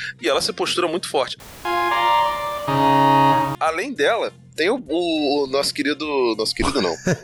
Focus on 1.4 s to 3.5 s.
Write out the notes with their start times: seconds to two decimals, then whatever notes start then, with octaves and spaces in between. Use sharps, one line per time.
1.65 F4 G#5
1.91 D5 A#5 C6
2.25 D5
2.67 C#3 D#4